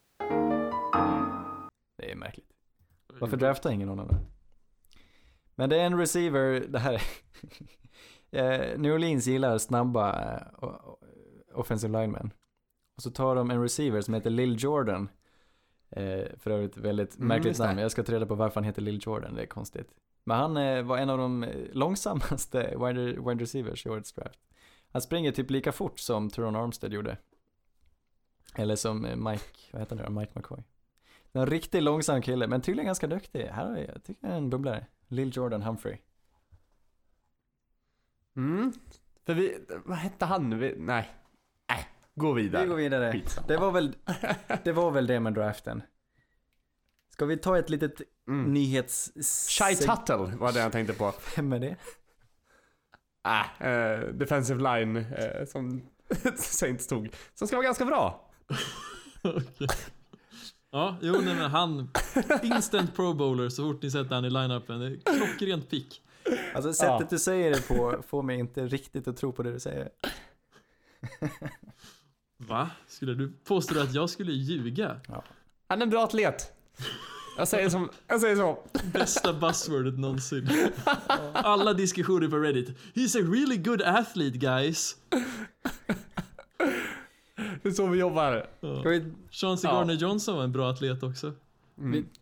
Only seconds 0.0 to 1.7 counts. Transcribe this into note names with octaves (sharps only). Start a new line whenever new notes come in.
G#4
D#2 D#3 A#3 A#4
D5
B5
F#1 F2 D#3 A#3 D#6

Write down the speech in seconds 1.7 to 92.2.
Det är märkligt. Varför draftar ingen honom då? Men det är en receiver, det här är... eh, New Orleans gillar snabba eh, offensive linemen. Och så tar de en receiver som heter Lil Jordan. Eh, för övrigt väldigt Mm, märkligt det. namn. Jag ska ta reda på varför han heter Lil Jordan, det är konstigt. Men han eh, var en av de eh, långsammaste wide, wide receivers i årets draft. Han springer typ lika fort som Teron Armstead gjorde. Eller som eh, Mike, vad heter han nu? Mike McCoy. En riktigt långsam kille, men tydligen ganska duktig. Här har jag, tycker jag är en bubblare. Lil Jordan Humphrey. Mm. För vi, vad hette han nu? Nej. Nej, gå vidare. Vi går vidare. Skitsamma. Det var väl det, var väl det med draften. Ska vi ta ett litet Mm. nyhets... Shy Tuttle var det jag tänkte på. Vem är det? Äh, eh, defensive line eh, som Saints tog. Som ska vara ganska bra. Ja, jo nej men han, instant pro bowler så fort ni sätter han i line-upen. Det är klockrent pick. Alltså sättet Ja. du säger det på får mig inte riktigt att tro på det du säger. Va? Skulle du påstå att jag skulle ljuga? Han är en bra atlet. Jag säger som, jag säger så. Bästa buzzwordet någonsin. Alla diskussioner på Reddit. He's a really good athlete guys. Det är så vi jobbar. Ja. Vi Chauncey Ja. Gardner Johnson var en bra atlet också. Mm.